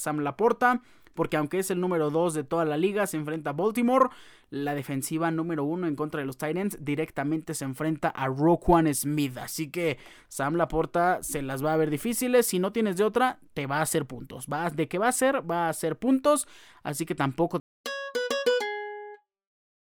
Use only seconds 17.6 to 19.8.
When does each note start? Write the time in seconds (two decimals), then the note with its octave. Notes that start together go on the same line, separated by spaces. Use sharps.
17.86 C#5
18.15 B4
18.30 C#5
18.46 B4
18.60 G#4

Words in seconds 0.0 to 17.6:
Sam Laporta porque aunque es el número 2 de toda la liga, se enfrenta a Baltimore. La defensiva número 1 en contra de los Titans directamente se enfrenta a Roquan Smith. Así que Sam Laporta se las va a ver difíciles. Si no tienes de otra, te va a hacer puntos. Va, ¿De qué va a hacer? Va a hacer puntos. Así que tampoco